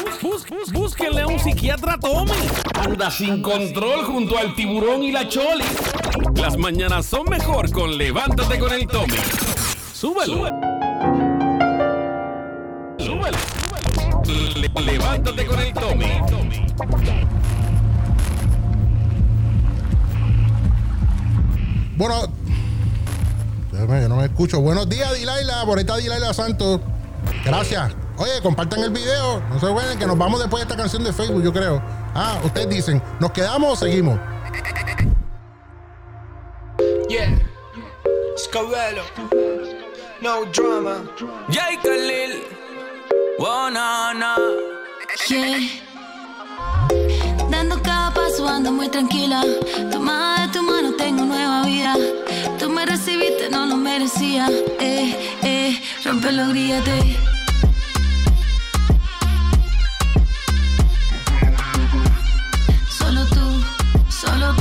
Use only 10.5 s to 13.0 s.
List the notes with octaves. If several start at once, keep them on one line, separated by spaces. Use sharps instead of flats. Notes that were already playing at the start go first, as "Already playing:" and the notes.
Already playing: C#3 F5
F#5
G#5
E2 C#3 F3 G5
F#5
G5
F5
D5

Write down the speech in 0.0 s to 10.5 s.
Bus- bus- Búsquenle a un psiquiatra Tommy. Anda sin control junto al tiburón y la choli. Las mañanas son mejor con Levántate con el Tommy. Súbelo,